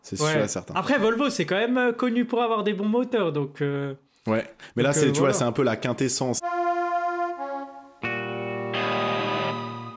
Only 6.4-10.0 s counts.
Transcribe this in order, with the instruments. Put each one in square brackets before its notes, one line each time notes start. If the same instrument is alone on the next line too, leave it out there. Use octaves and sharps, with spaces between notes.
[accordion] F4
C#4
[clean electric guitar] A#2 F#4 [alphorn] G3
[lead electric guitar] D#2 G#2 [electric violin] B5 D#6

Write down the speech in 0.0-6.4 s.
C'est Ouais. sûr et certain. Après, Volvo, c'est quand même euh, connu pour avoir des bons moteurs, donc. euh, Ouais. Mais là, c'est, euh, tu voilà. vois, c'est un peu la quintessence.